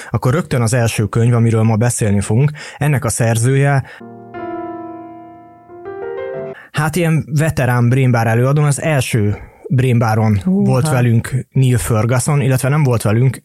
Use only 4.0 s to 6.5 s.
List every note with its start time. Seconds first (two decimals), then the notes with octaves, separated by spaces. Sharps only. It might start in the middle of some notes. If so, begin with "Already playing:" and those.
Already playing: A#2 G3 A#3 F4
4.34 F4
4.39 E4
5.69 F4
5.85 G4
6.02 A#4
6.17 C5
6.34 D3 G3 A#3 E5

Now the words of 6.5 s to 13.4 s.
hát ilyen veterán Brainbar előadó, az első Brainbaron volt velünk Neil Ferguson, illetve nem volt velünk.